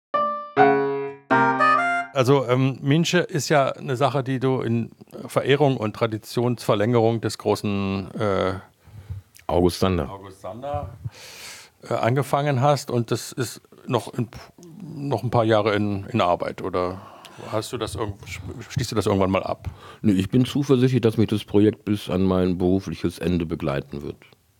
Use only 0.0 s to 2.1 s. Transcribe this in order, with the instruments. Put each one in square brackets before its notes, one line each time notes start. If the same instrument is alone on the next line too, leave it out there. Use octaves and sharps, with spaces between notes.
[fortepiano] D5
C#3 F5 F#5
[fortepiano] C3 [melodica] A#4
[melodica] D5 D#5
F5